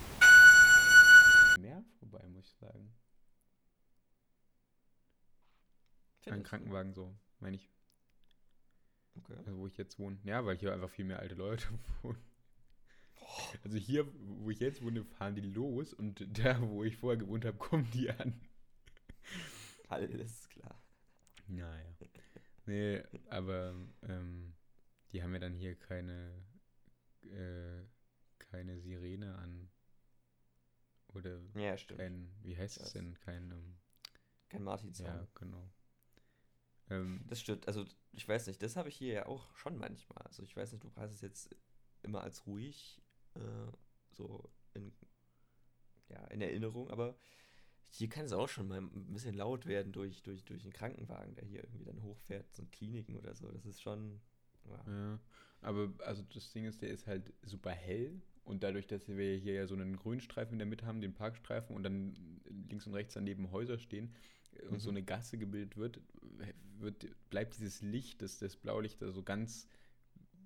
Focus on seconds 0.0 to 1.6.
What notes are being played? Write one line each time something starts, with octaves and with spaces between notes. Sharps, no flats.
F#6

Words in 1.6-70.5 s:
mehr vorbei, muss ich sagen. Ein Krankenwagen so, meine ich. Okay. Also wo ich jetzt wohne. Ja, weil hier einfach viel mehr alte Leute wohnen. Also hier, wo ich jetzt wohne, fahren die los und da, wo ich vorher gewohnt habe, kommen die an. Alles klar. Naja. Nee, aber ähm, die haben ja dann hier keine, äh, keine Sirene an. Oder ja, stimmt. kein, wie heißt es denn? Kein, ähm, kein Martinshorn. Ja, genau. Ähm, das stimmt. Also, ich weiß nicht, das habe ich hier ja auch schon manchmal. Also, ich weiß nicht, du hast es jetzt immer als ruhig äh, so in, ja, in Erinnerung, aber hier kann es auch schon mal ein bisschen laut werden durch, durch, durch einen Krankenwagen, der hier irgendwie dann hochfährt, so Kliniken oder so. Das ist schon. Ja. ja. aber also das Ding ist, der ist halt super hell und dadurch, dass wir hier ja so einen Grünstreifen in der Mitte haben, den Parkstreifen und dann links und rechts daneben Häuser stehen und mhm. so eine Gasse gebildet wird, wird, bleibt dieses Licht, das, das Blaulicht da so ganz